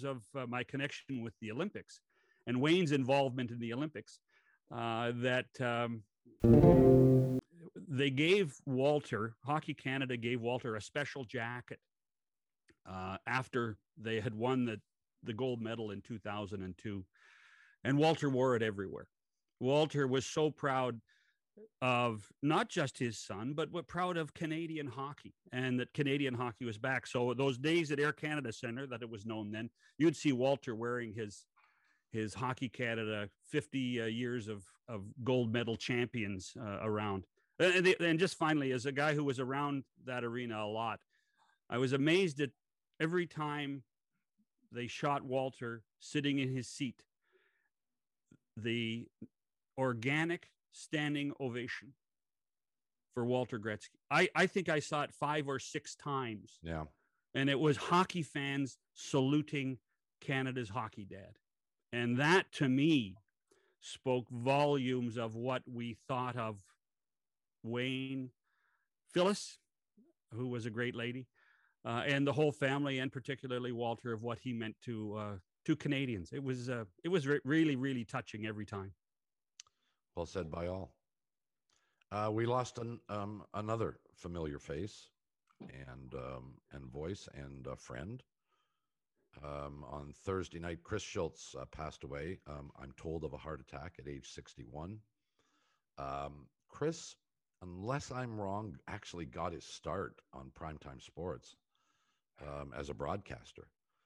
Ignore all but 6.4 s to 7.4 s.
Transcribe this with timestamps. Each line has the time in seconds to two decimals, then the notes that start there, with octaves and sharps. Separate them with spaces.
6.44 A#2
6.53 D3
6.63 F3
6.72 C3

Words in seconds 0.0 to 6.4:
of uh, my connection with the Olympics and Wayne's involvement in the Olympics uh, that um,